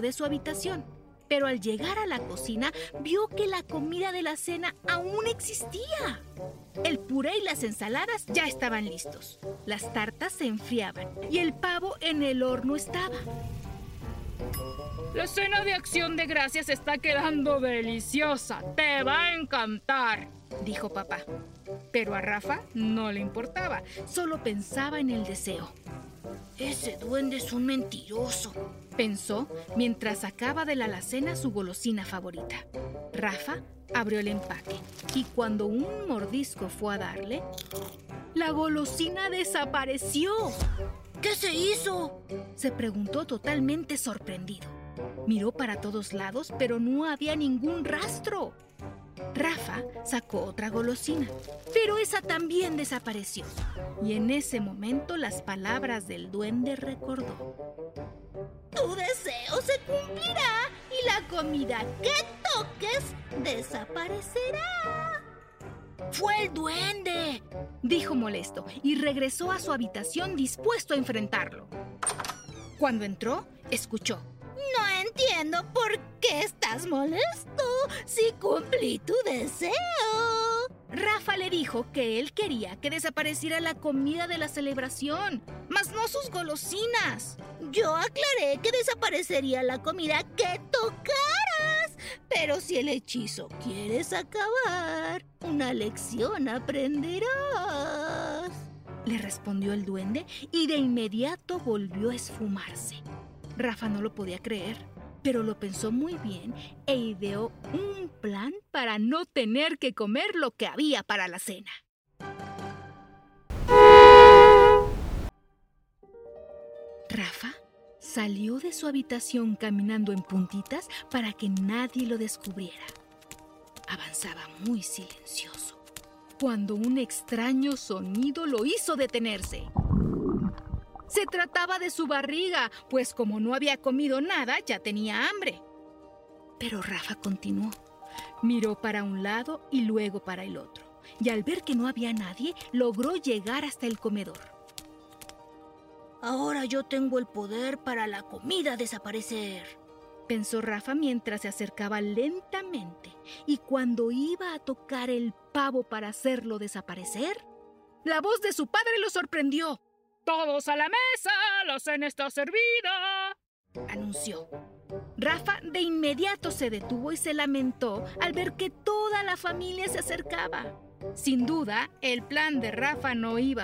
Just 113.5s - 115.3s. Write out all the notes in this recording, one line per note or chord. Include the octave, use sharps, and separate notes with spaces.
G#4 B4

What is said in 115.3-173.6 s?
Rafa salió de su habitación caminando en puntitas para que nadie lo descubriera. Avanzaba muy silencioso cuando un extraño sonido lo hizo detenerse. Se trataba de su barriga, pues como no había comido nada, ya tenía hambre. Pero Rafa continuó. Miró para un lado y luego para el otro, y al ver que no había nadie, logró llegar hasta el comedor. Ahora yo tengo el poder para la comida desaparecer, pensó Rafa mientras se acercaba lentamente, y cuando iba a tocar el pavo para hacerlo desaparecer, la voz de su padre lo sorprendió. Todos a la mesa, la cena está servida, anunció. Rafa de inmediato se detuvo y se lamentó al ver que toda la familia se acercaba. Sin duda, el plan de Rafa no iba